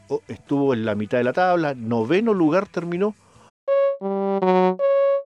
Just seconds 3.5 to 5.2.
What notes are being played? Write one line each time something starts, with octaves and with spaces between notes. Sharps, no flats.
C#5
G3
F#3
C#5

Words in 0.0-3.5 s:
estuvo en la mitad de la tabla, noveno lugar terminó